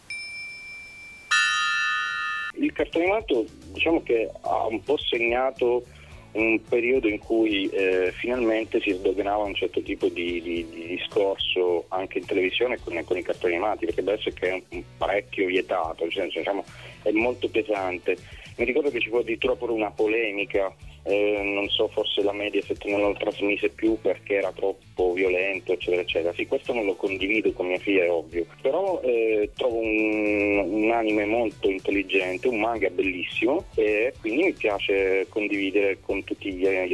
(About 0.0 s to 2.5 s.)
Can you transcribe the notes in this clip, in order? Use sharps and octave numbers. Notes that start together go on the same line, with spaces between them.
D7
D#6 F6 F#6 A6 A#6 E7